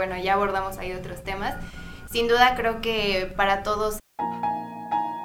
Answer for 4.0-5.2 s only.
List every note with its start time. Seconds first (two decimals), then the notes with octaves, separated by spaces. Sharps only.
4.19 A#2 F3 A#3 G#5 A#5
4.43 G#5 A#5
4.91 G#5 A#5